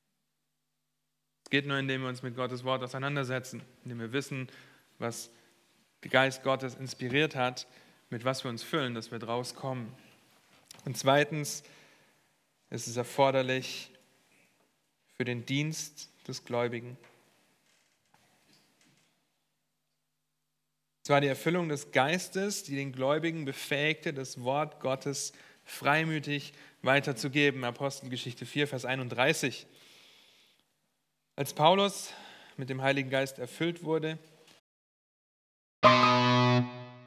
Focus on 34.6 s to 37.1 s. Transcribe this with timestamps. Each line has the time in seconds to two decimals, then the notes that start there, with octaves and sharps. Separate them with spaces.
35.84 B2 D#5 C6 D6
36.03 D#6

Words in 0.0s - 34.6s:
Es geht nur, indem wir uns mit Gottes Wort auseinandersetzen, indem wir wissen, was der Geist Gottes inspiriert hat, mit was wir uns füllen, dass wir draus kommen. Und zweitens ist es erforderlich für den Dienst des Gläubigen. Es war die Erfüllung des Geistes, die den Gläubigen befähigte, das Wort Gottes freimütig weiterzugeben. Apostelgeschichte 4, Vers 31. Als Paulus mit dem Heiligen Geist erfüllt wurde,